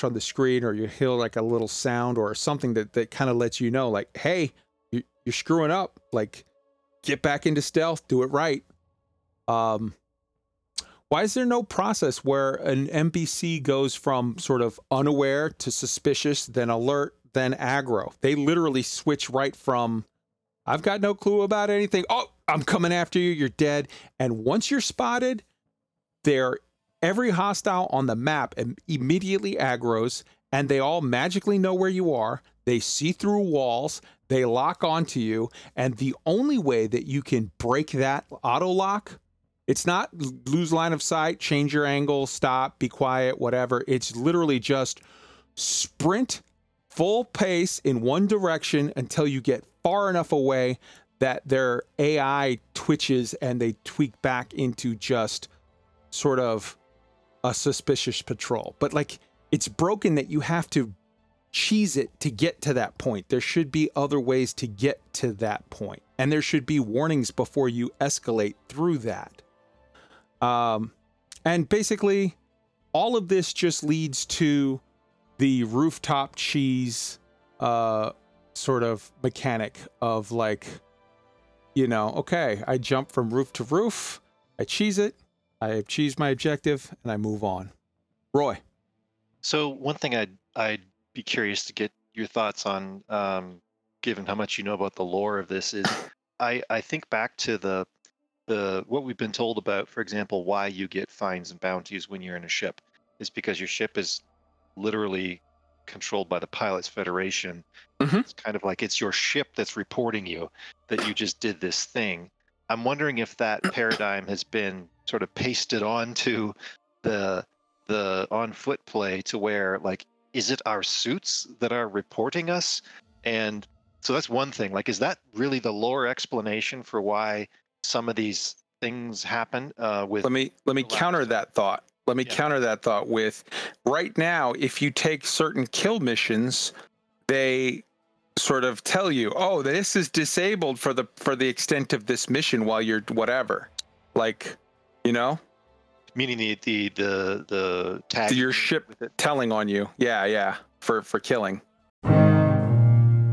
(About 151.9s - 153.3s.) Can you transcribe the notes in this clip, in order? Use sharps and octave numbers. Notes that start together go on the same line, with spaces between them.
G#2 C3 D#3
A#2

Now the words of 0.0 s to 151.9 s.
on the screen, or you hear like a little sound or something that that kind of lets you know, like, hey, you, you're screwing up. Like, get back into stealth, do it right. Um, why is there no process where an NPC goes from sort of unaware to suspicious, then alert, then aggro? They literally switch right from I've got no clue about anything. Oh, I'm coming after you. You're dead. And once you're spotted, they're every hostile on the map immediately aggros, and they all magically know where you are. They see through walls. They lock onto you, and the only way that you can break that auto lock it's not lose line of sight, change your angle, stop, be quiet, whatever. It's literally just sprint full pace in one direction until you get far enough away that their AI twitches and they tweak back into just sort of a suspicious patrol. But like it's broken that you have to cheese it to get to that point. There should be other ways to get to that point. And there should be warnings before you escalate through that. Um, and basically, all of this just leads to the rooftop cheese uh, sort of mechanic of like, you know, okay, I jump from roof to roof, I cheese it, I achieve my objective, and I move on. Roy. So one thing I'd I'd be curious to get your thoughts on, um, given how much you know about the lore of this, is I I think back to the the what we've been told about, for example, why you get fines and bounties when you're in a ship is because your ship is literally controlled by the pilots federation. Mm-hmm. it's kind of like it's your ship that's reporting you that you just did this thing. I'm wondering if that paradigm has been sort of pasted onto the the on foot play to where like is it our suits that are reporting us? And so that's one thing. Like is that really the lore explanation for why some of these things happen uh, with. Let me let me counter that thought. Let me yeah. counter that thought with right now. If you take certain kill missions, they sort of tell you, "Oh, this is disabled for the for the extent of this mission while you're whatever." Like, you know, meaning the the the the tag your ship telling on you. Yeah, yeah, for for killing.